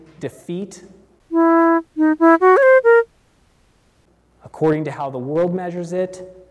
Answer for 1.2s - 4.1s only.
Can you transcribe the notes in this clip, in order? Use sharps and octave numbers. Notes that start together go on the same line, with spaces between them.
E4
D#4
E4
F#4
C#5
C5
A#4